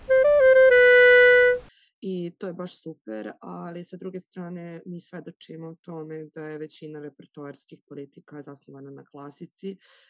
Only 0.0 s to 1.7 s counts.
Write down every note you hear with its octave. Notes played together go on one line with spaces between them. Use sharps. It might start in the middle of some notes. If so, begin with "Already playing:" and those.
C5
D5
C5
C5
B4